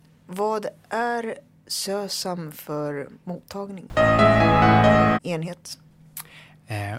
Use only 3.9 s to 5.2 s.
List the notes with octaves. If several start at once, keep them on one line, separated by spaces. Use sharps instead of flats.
A1 D#5
G#3 E5
E3 G#5
A2 F#5
A1 D#5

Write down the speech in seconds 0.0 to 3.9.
Vad är SÖSAM för mottagning,